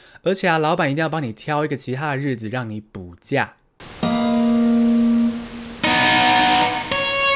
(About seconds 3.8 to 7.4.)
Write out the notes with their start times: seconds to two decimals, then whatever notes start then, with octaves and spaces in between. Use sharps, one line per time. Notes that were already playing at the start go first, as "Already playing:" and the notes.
4.03 A#3 B4 D#5
5.84 B3 D#4
6.92 C#5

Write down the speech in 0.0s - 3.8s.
而且啊，老板一定要帮你挑一个其他的日子让你补假。